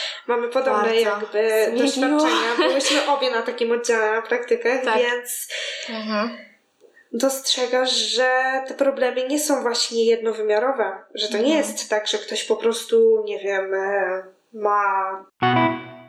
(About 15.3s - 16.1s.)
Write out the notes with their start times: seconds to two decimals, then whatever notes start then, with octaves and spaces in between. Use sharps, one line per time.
15.42 B2 F#4
15.56 E4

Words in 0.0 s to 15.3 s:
Mamy podobne Bardzo. jakby Zmieniło. doświadczenia. Byłyśmy obie na takim oddziale na praktykach, Tak. więc Mhm. Dostrzegasz, że te problemy nie są właśnie jednowymiarowe. Że to nie Mhm. jest tak, że ktoś po prostu, nie wiem, e, ma